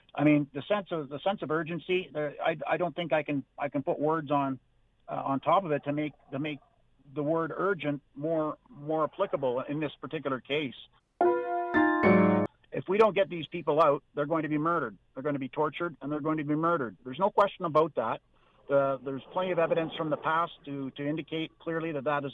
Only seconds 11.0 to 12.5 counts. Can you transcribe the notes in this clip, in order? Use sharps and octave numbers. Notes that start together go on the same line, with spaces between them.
F4 B4
D#4 F4 G#5 A6
G#2 F#3 D5 C#7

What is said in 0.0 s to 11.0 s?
I mean, the sense of the sense of urgency. I, I don't think I can I can put words on uh, on top of it to make to make the word urgent more more applicable in this particular case.